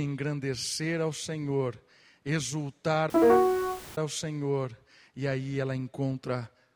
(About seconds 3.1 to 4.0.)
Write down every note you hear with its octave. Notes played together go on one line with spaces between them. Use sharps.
E4
A#3
F#4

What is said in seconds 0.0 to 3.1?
engrandecer ao Senhor, exultar